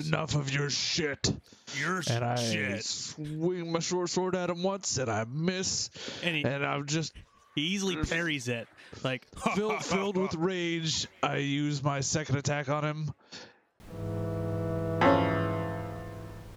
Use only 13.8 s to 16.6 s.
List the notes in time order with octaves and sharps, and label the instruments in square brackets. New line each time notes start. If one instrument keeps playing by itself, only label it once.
[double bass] G#2 E3
[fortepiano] F2 C#4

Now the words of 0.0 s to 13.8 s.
enough of your shit. Your And I shit. swing my short sword at him once, and I miss, And he, and I'm just he easily parries it. Like, filled, filled with rage. I use my second attack on him,